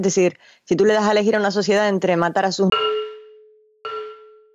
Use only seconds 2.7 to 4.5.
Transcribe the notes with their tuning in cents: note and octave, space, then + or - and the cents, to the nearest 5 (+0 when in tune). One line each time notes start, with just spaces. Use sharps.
A4 -45
A4 -40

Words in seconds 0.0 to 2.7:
Es decir, si tú le das a elegir a una sociedad entre matar a sus